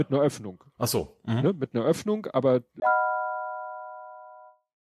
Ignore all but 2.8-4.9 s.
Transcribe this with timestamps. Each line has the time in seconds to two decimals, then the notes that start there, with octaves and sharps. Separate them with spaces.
2.82 D#5 F#5 B5 F6